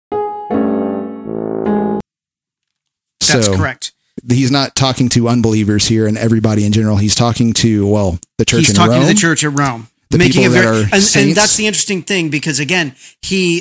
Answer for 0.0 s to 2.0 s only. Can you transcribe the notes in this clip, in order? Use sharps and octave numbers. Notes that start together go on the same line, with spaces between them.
G#4
G2 A3 C#4
A1
G#3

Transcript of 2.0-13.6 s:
That's so correct. he's not talking to unbelievers here and everybody in general. He's talking to well the church He's in talking Rome. to the church at Rome. The making people a that are and, and that's the interesting thing because again, he